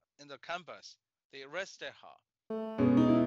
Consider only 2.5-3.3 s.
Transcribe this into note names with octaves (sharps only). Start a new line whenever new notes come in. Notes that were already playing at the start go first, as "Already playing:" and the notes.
Already playing: A3
B2 G#3 B3 C#4
D#4
E4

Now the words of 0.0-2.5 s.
in the campus, they arrested her